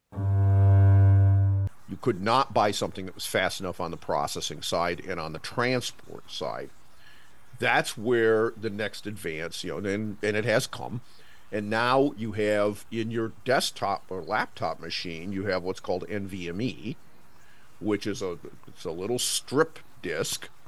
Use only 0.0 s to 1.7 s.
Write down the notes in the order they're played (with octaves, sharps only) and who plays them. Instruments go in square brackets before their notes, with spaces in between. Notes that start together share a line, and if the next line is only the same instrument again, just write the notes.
[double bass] G2